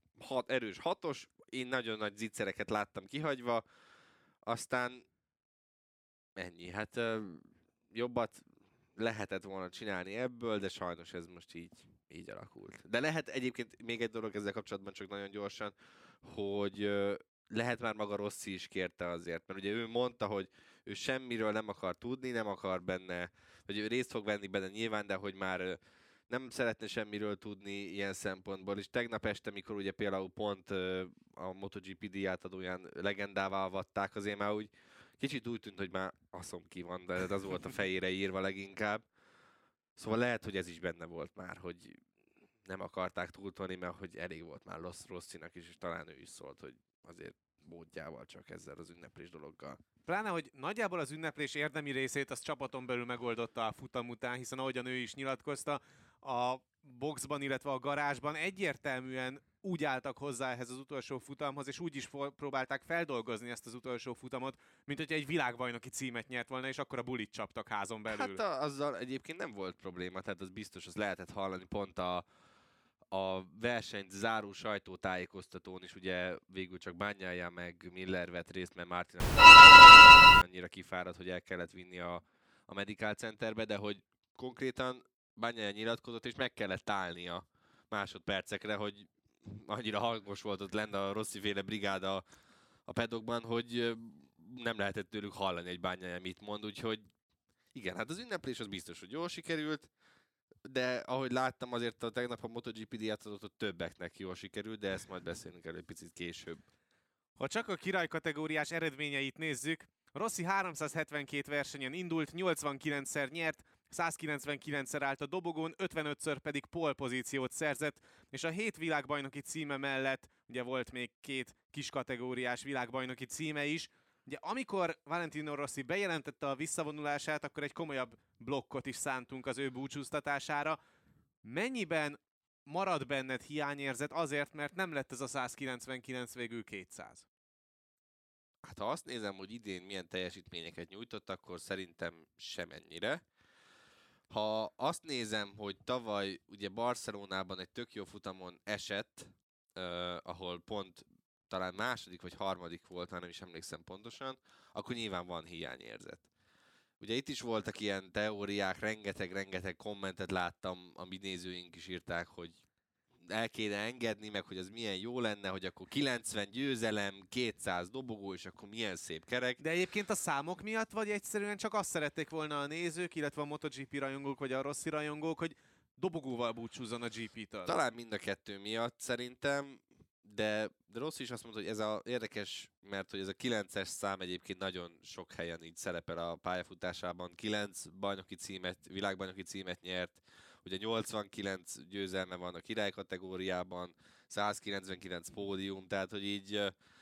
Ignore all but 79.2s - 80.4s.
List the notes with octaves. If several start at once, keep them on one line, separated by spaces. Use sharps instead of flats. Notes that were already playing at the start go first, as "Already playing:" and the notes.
B5 E6 F6